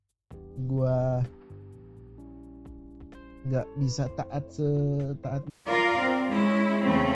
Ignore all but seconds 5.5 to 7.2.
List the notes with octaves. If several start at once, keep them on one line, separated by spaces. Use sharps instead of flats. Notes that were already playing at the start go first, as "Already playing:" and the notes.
F4 A#4 D5 F5
C4
G#3 C#4 E4
E2 C#3 A3 C4 C#4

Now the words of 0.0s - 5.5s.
Gue nggak bisa taat setaat